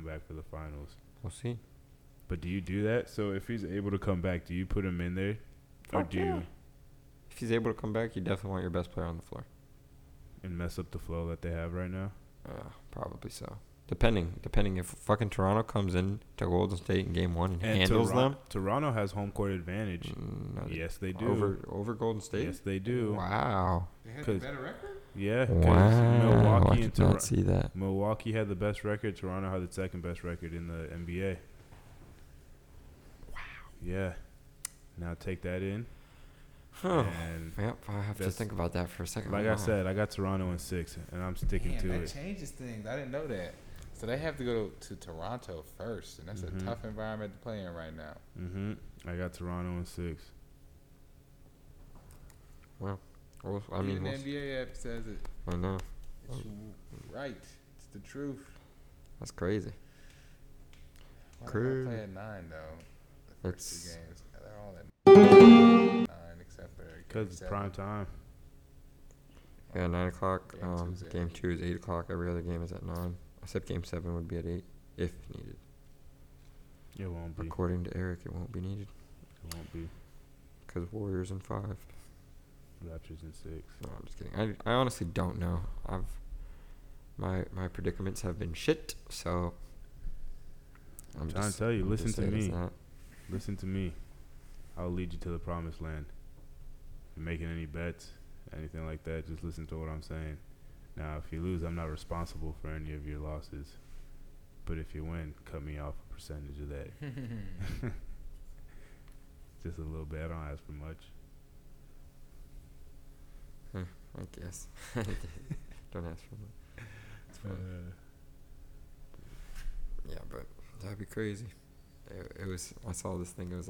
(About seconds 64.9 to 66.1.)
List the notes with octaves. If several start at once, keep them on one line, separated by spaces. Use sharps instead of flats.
G4
G#3
B3
G4
A#3